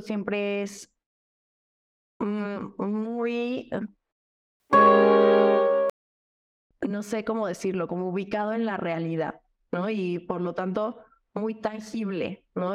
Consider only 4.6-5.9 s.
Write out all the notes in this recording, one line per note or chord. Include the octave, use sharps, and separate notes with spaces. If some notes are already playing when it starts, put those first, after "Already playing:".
G#3 C#4 G4 A#4 C#5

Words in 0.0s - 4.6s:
siempre es mm, muy,